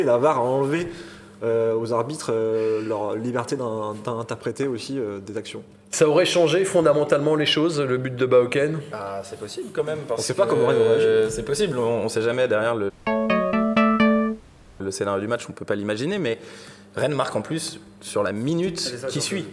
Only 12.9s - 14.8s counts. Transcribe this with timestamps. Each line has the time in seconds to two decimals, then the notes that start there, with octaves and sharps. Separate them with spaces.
13.07 A3 C#5
13.30 F#3 C#5 D#5
13.53 A3 D5 E5
13.76 A3 D5 E5
14.00 A3 D5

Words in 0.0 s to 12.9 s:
Et la VAR a enlevé euh, aux arbitres euh, leur liberté d'in- d'interpréter aussi euh, des actions. Ça aurait changé fondamentalement les choses, le but de Bauken Ah, c'est possible quand même. Parce On sait pas comment Rennes euh, C'est possible, on, on sait jamais derrière le,